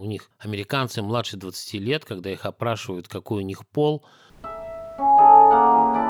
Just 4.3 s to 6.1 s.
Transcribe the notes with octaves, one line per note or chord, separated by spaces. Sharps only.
E5
C#4
D#3 G#4 A4
A#3 F5 F#5
E3
E4 D5 A5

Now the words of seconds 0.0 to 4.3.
них американцы младше 20 лет, когда их опрашивают, какой у них пол,